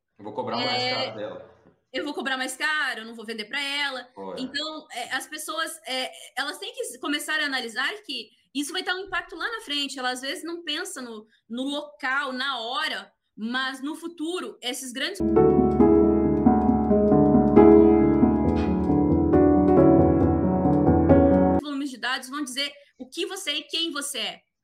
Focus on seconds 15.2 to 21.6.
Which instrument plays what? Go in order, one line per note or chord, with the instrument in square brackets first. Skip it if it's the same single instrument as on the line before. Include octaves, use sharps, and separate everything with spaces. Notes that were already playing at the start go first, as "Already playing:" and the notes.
Already playing: [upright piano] D2 G#3 E4
D3 F#4 A4
D2
D2 E4 G#4
G#3
D3
D2
D2
G#3
D3
D2
D2 E4 G#4
G#3
D3
D2
E2
F#3
D3
E2
E2 D4 F#4
F#3
F#4
D3 C#4 E4
E2
E2
F#3
D3
E2
E2 C#4
F#3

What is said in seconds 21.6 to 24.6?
volumes de dados vão dizer o que você é e quem você é.